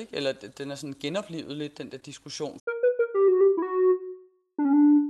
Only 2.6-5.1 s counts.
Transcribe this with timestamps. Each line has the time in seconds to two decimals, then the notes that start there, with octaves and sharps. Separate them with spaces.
2.67 A#4
2.83 B4
2.99 A#4
3.14 G4
3.28 F#4
3.41 G4
3.57 E4
3.62 F#4
4.58 D4
4.65 C#4
4.73 D4